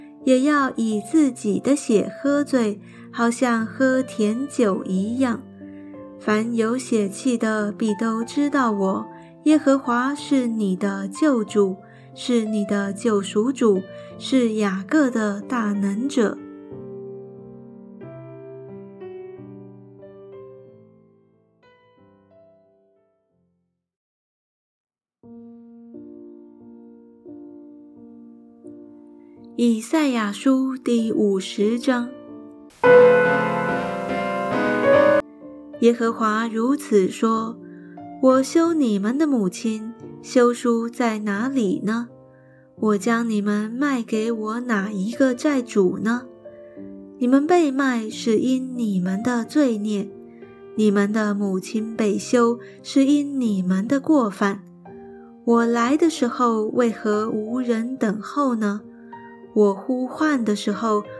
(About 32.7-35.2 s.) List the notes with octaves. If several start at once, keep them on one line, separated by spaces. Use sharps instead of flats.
C#3 F3 A3 C4 B4
C#3 F3 A3 C4
G3 C4 F4
G3 C4 F4
B2 G#3 B3 D#4
C#5
B2 G#3 B3 D#4 D5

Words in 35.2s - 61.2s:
耶和华如此说：我修你们的母亲，修书在哪里呢？我将你们卖给我哪一个债主呢？你们被卖是因你们的罪孽，你们的母亲被休是因你们的过犯。我来的时候，为何无人等候呢？我呼唤的时候。